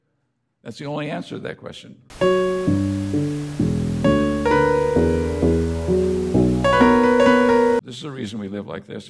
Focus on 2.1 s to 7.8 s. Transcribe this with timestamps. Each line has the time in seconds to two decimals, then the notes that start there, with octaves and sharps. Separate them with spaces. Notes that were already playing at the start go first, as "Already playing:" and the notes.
2.21 F#3 C#5
2.67 G2
3.13 D3
3.60 E1
4.04 D2 C#5
4.46 A#4
4.51 D3 B4
4.96 E2
5.42 E2
5.88 F#3
6.34 B1
6.64 C#5
6.73 B4
6.80 B3 A#4
7.03 B4
7.20 C#5
7.26 B3 B4
7.49 A#4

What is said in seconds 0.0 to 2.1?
That's the only answer to that question.